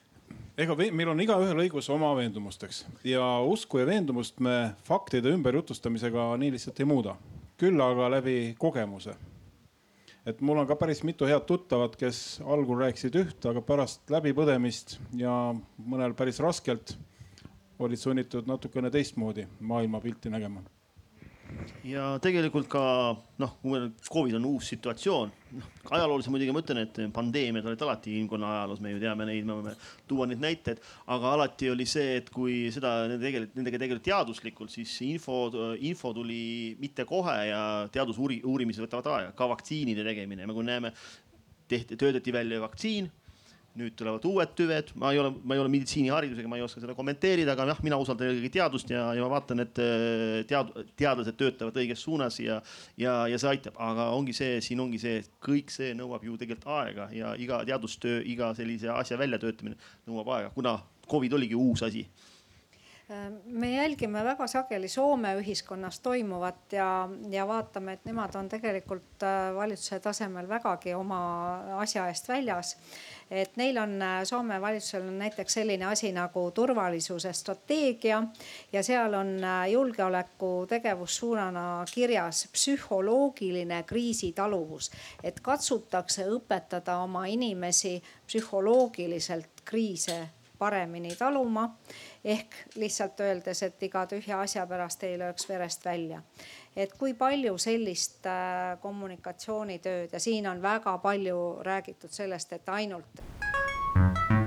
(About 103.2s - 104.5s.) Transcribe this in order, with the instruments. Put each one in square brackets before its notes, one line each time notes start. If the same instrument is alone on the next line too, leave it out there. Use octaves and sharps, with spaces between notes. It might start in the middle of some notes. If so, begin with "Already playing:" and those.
[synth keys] G#5
C#5
C#6
F#2
E5
A2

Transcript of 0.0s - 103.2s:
ega meil on igaühel õigus oma veendumusteks ja usku ja veendumust me faktide ümberjutustamisega nii lihtsalt ei muuda, küll aga läbi kogemuse. Et mul on ka päris mitu head tuttavat, kes algul rääkisid üht, aga pärast läbipõdemist ja mõnel päris raskelt olid sunnitud natukene teistmoodi maailmapilti nägema ja tegelikult ka noh, Covid on uus situatsioon. noh, ajalooliselt muidugi ma ütlen, et pandeemiad olid alati inimkonna ajaloos, me ju teame neid, me võime tuua neid näiteid. aga alati oli see, et kui seda tegelikult, nendega tegeleti teaduslikult, siis info, info tuli mitte kohe ja teadusuurimised võtavad aega, ka vaktsiinide tegemine, nagu näeme, tehti, töötati välja vaktsiin nüüd tulevad uued tüved, ma ei ole, ma ei ole meditsiiniharidusega, ma ei oska seda kommenteerida, aga jah, mina usaldan eelkõige teadust ja, ja ma vaatan, et äh, tead-, teadlased töötavad õiges suunas ja, ja, ja see aitab, aga ongi see, siin ongi see, kõik see nõuab ju tegelikult aega ja iga teadustöö, iga sellise asja väljatöötamine nõuab aega, kuna Covid oligi uus asi me jälgime väga sageli Soome ühiskonnas toimuvat ja, ja vaatame, et nemad on tegelikult äh, valitsuse tasemel vägagi oma asja eest väljas. et neil on, äh, Soome valitsusel on näiteks selline asi nagu turvalisuse strateegia ja seal on äh, julgeoleku tegevussuunana kirjas psühholoogiline kriisitaluvus. et katsutakse õpetada oma inimesi psühholoogiliselt kriise paremini taluma ehk lihtsalt öeldes, et iga tühja asja pärast ei lööks verest välja. et kui palju sellist äh, kommunikatsioonitööd ja siin on väga palju räägitud sellest, et ainult